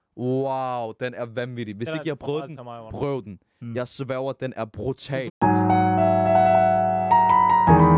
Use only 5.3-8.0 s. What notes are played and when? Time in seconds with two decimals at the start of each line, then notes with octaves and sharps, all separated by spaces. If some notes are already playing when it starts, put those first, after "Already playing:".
5.41 G#2 F#3 G#5
5.70 F#5
5.97 E5
6.26 E5
6.35 F#5
6.45 E5
6.55 F#5
7.11 A#5
7.29 B5
7.50 A#5
7.67 E2 D#3 G#3 G#5
7.79 B5